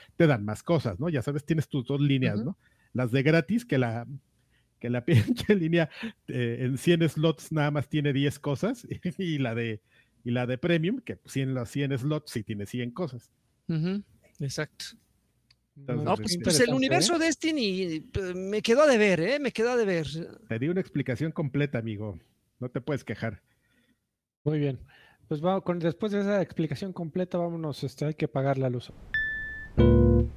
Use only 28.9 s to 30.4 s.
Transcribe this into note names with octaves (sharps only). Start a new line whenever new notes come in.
A6
C#2 A2 A#3 F4 B4